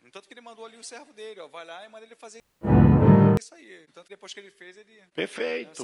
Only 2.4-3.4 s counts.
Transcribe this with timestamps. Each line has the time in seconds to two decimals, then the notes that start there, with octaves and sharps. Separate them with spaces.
2.65 F#1 C#2 A2 D3 E3 B3
2.98 A2 D3 D#3 F3 G3 A3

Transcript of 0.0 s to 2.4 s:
Entanto que ele mandou ali o servo dele, ó, vai lá e manda ele fazer